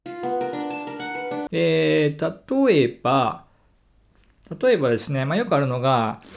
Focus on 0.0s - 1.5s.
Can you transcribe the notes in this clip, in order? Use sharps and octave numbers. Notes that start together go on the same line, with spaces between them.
F4
B3
A#4
D4
A5
A#4
F#5
B4
D4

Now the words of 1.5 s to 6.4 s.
えー、例えば、例えばですね、まあ、よくあるのが、